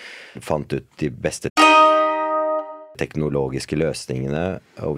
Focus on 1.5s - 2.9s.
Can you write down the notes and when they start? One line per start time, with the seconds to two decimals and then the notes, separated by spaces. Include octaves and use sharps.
1.57 D#4 G4 D#5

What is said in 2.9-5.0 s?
teknologiske løsningene, og